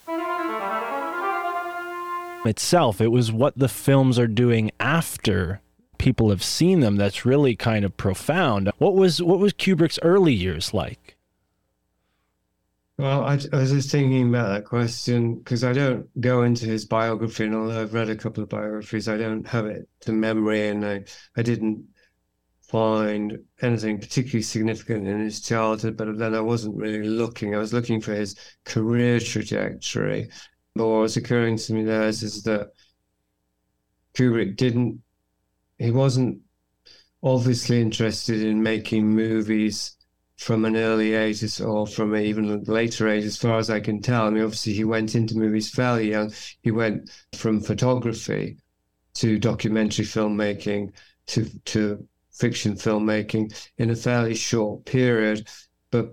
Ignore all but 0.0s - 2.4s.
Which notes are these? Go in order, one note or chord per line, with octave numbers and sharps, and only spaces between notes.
E4
F4
F4
E4
A3
G3
A3
A#3
C#4
E4
F4
G4
F4
F4
F4
F4
F4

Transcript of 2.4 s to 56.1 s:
itself, it was what the films are doing after people have seen them that's really kind of profound. What was what was Kubrick's early years like? Well, I, I was just thinking about that question because I don't go into his biography, and although I've read a couple of biographies, I don't have it to memory, and I, I didn't find anything particularly significant in his childhood. But then I wasn't really looking; I was looking for his career trajectory. But what was occurring to me there is, is that Kubrick didn't, he wasn't obviously interested in making movies from an early age or from even later age, as far as I can tell. I mean, obviously, he went into movies fairly young. He went from photography to documentary filmmaking to to fiction filmmaking in a fairly short period. But